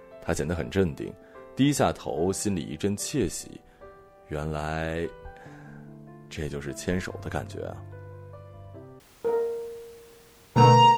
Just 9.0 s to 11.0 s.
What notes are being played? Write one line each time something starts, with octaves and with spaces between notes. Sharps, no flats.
A#4
B2 D3 A3 A#4 B4 F#5 A#5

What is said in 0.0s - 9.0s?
他显得很镇定，低下头，心里一阵窃喜。原来，这就是牵手的感觉啊！